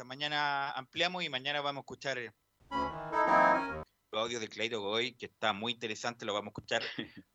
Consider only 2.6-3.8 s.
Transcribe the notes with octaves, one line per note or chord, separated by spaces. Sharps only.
D2 C#4 B5
D#3 E3
D#4 E4 A4
E3 F#3 A#3 C4 D#4 E4
C#4 A#4 G#5
D#2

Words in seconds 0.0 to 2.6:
Mañana ampliamos y mañana vamos a escuchar